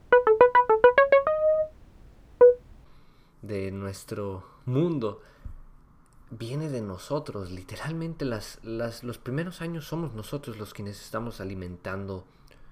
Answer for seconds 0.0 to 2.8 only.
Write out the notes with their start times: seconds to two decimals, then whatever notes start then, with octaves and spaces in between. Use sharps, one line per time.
0.12 B4
0.27 A4
0.41 B4
0.55 B4
0.69 A4
0.84 B4
0.98 C#5
1.12 C#5
1.27 D#5
2.41 B4